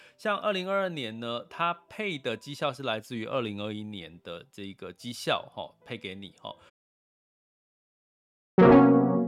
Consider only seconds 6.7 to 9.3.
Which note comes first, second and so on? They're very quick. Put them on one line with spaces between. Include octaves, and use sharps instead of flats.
F#3 A#3 C3 B3 C#4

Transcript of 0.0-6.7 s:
像二零二二年呢，它配的绩效是来自于二零二一年的这个绩效哈，配给你哈，